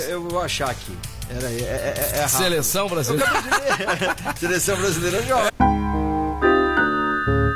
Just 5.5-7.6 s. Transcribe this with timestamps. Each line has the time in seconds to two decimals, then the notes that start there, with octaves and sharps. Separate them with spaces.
5.60 C#2 G#2 G5 B5
5.93 D#3
6.42 C3 D#4 F4 G4 D#6 G6 A6
6.77 D2 A#5 F#6
7.27 D2 A2 C#3